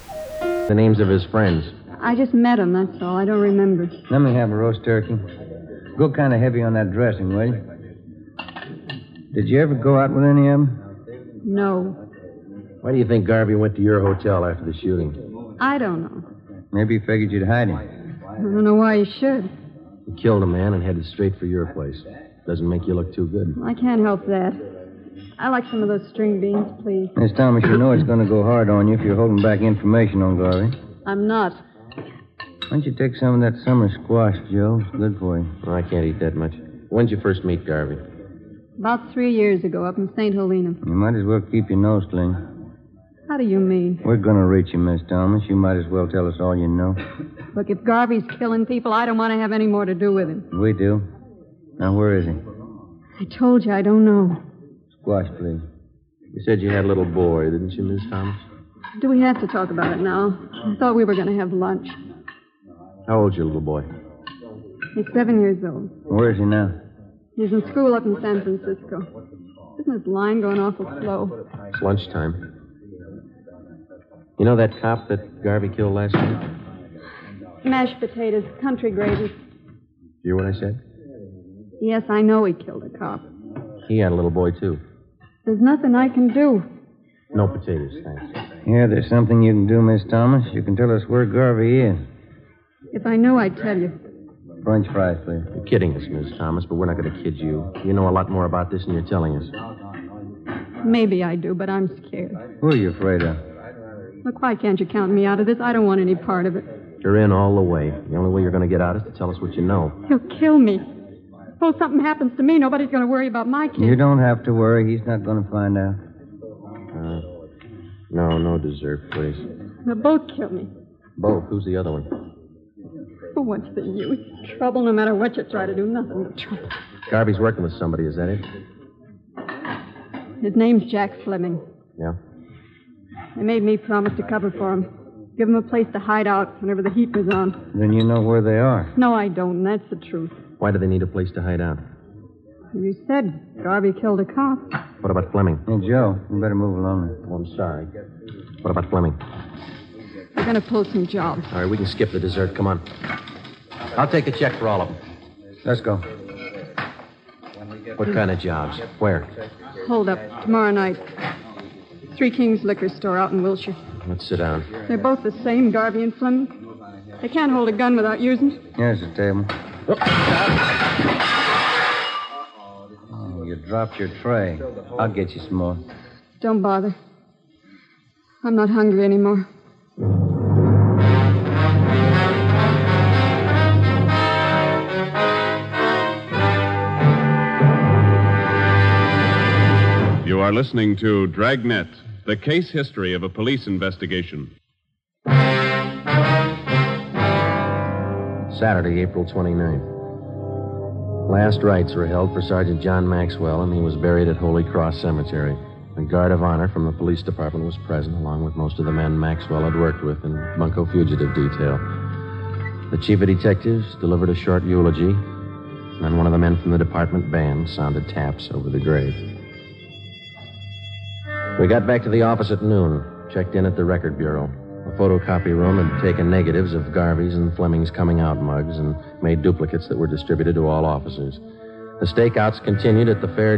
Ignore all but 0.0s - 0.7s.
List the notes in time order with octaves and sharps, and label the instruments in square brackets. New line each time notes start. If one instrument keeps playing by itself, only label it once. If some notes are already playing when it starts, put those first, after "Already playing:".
[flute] G5
D#5
C5
D#5
[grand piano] F4